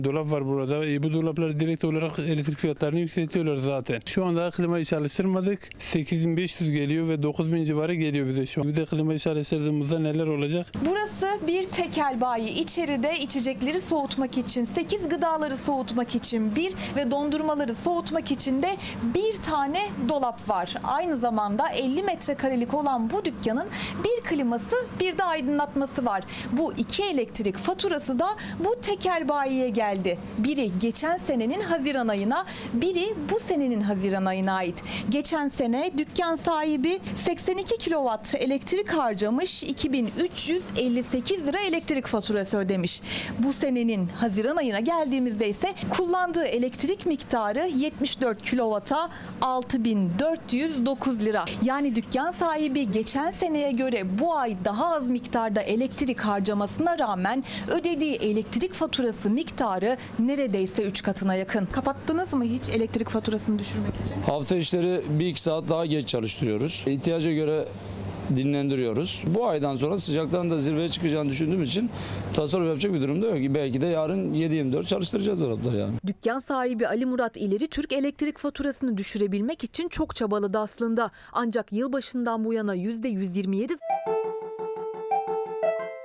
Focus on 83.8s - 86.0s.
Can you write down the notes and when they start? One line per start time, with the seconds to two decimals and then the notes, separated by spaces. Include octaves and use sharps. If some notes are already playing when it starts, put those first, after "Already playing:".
Already playing: E5
83.90 G5
84.06 A4
84.24 A4
84.42 A4
84.59 A4
84.76 A4
84.94 A4
85.11 G5
85.27 A4
85.46 A4
85.63 E5
85.79 C5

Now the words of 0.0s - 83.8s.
dolap var burada. E, bu dolapları direkt olarak elektrik fiyatlarını yükseltiyorlar zaten. Şu anda klimayı çalıştırmadık. 8500 geliyor ve 9000 civarı geliyor bize şu an. Bir de klimayı çalıştırdığımızda neler olacak? Burası bir tekel bayi. İçeride içecekleri soğutmak için, 8 gıdaları soğutmak için bir ve dondurmaları soğutmak için de bir tane dolap var. Aynı zamanda 50 metrekarelik olan bu dükkanın bir kliması bir de aydınlatması var. Bu iki elektrik faturası da bu tekel bayiye geldi. Biri geçen senenin Haziran ayına, biri bu senenin Haziran ayına ait. Geçen sene dükkan sahibi 82 kilowatt elektrik harcamış, 2358 lira elektrik faturası ödemiş. Bu senenin Haziran ayına geldiğimizde ise kullandığı elektrik miktarı 74 kilowata 6409 lira. Yani dükkan sahibi geçen seneye göre bu ay daha az miktarda elektrik harcamasına rağmen ödediği elektrik faturası miktarı neredeyse 3 katına yakın. Kapattınız mı hiç elektrik faturasını düşürmek için? Hafta işleri bir iki saat daha geç çalıştırıyoruz. İhtiyaca göre dinlendiriyoruz. Bu aydan sonra sıcaktan da zirveye çıkacağını düşündüğüm için tasarruf yapacak bir durumda yok. Belki de yarın 7-24 çalıştıracağız dolapları yani. Dükkan sahibi Ali Murat İleri Türk elektrik faturasını düşürebilmek için çok çabaladı aslında. Ancak yılbaşından bu yana %127